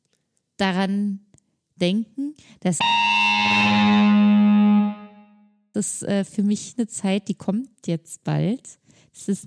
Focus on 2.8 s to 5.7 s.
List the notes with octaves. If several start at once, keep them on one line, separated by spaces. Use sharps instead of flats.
G#3 A#5